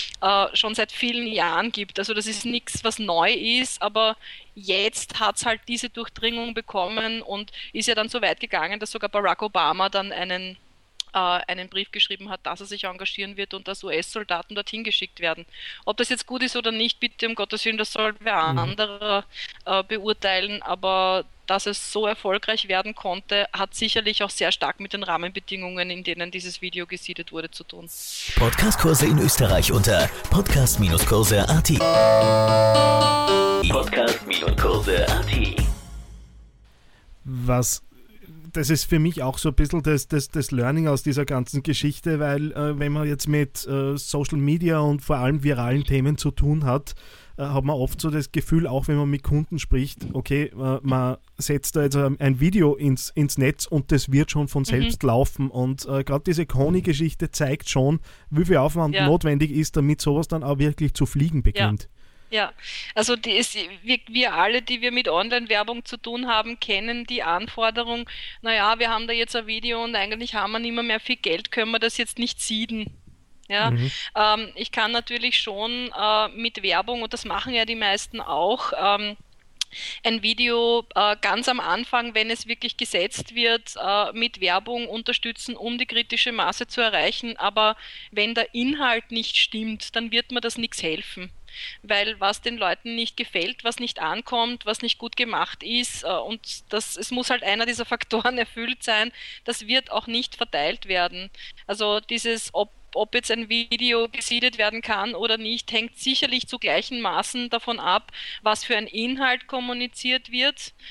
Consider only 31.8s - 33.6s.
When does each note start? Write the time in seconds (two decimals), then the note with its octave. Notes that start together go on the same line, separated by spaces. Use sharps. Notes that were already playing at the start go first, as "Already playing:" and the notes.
Already playing: E3 C#5
31.94 A2
32.22 A2
32.48 A2
32.75 D4
33.01 D4
33.28 G3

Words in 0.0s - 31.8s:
äh, schon seit vielen Jahren gibt. Also das ist nichts, was neu ist, aber jetzt hat es halt diese Durchdringung bekommen und ist ja dann so weit gegangen, dass sogar Barack Obama dann einen äh, einen Brief geschrieben hat, dass er sich engagieren wird und dass US-Soldaten dorthin geschickt werden. Ob das jetzt gut ist oder nicht, bitte um Gottes Willen, das soll wer mhm. anderer äh, beurteilen, aber dass es so erfolgreich werden konnte, hat sicherlich auch sehr stark mit den Rahmenbedingungen, in denen dieses Video gesiedet wurde, zu tun. Podcastkurse in Österreich unter podcast-kurse.at.